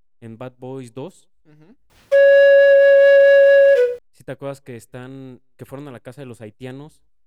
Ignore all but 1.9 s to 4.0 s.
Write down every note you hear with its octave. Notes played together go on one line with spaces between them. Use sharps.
C#5
B4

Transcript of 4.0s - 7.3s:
Si te acuerdas que están, que fueron a la casa de los haitianos